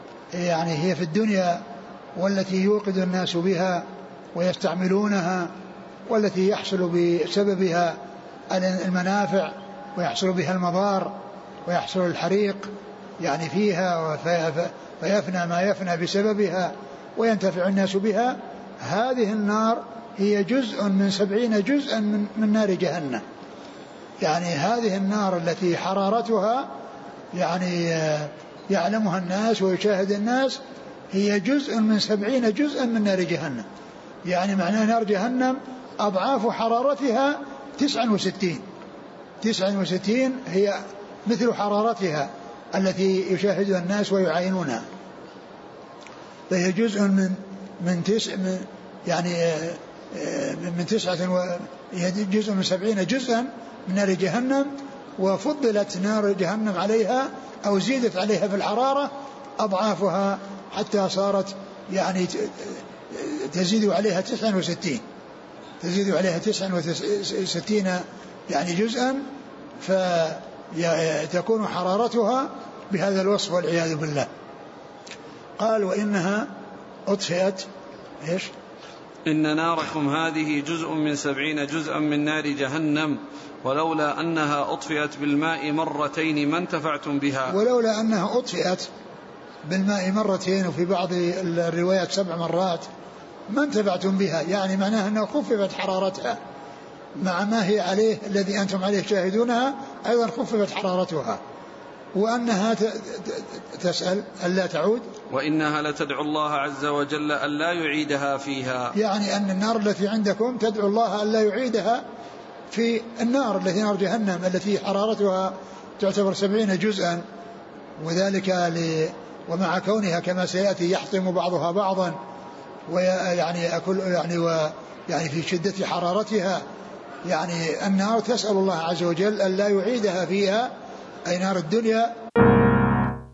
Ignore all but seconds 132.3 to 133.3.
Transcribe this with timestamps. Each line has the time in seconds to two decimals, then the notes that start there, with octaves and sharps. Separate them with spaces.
132.36 C2 G#2 A#3 A#4